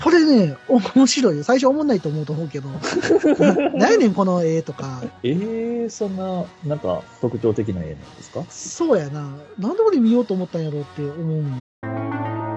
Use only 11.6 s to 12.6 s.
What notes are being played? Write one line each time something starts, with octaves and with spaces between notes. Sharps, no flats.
A2 C4
C#4
A2 D4
D#4
A2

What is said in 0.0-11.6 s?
これね、面白いよ。最初思んないと思うと思うけど。何やねん、この絵とか。ええー、そんな、なんか、特徴的な絵なんですか？そうやな。なんでこれ見ようと思ったんやろうって思う。